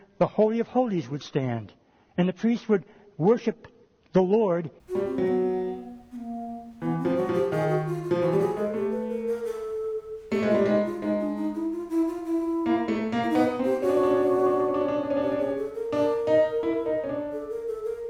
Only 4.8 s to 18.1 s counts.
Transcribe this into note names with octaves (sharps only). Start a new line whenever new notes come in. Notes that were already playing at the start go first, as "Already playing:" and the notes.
F#4
G3
C4
F#3
C4
B3
B3
A#3
E3 B3
C4
F3
F#3 F#4
F3
G4
D#3 G#4
F#4
F4
F4
F3
E3 F#4
G3 G4
F#3 G#4
G#3 A4
A3 G4
B4
A#4
A#4
A4
A3 G4
G#3
F4
G3
G#3 D#4
F4
G#3 D#4
D4
D#4
E4
F4
E4
F4
E4
A#3
A3
A#3
E4
D#4
B3
C4
G4
C#4 F#4
D4
C#4
D4
C#4
D4
C#4
D4
C#4
D4
C#4
D4
C#4
D4
C#4
D4
C#4
D4
C#4
D4
C#4 G4
D4
C#4 G#4
A4
A#4
D4 A#4
D#4
E4
D#4
C#4
D4
A4
A#4
A4
A#4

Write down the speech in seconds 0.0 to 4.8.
the Holy of Holies would stand. And the priests would worship the Lord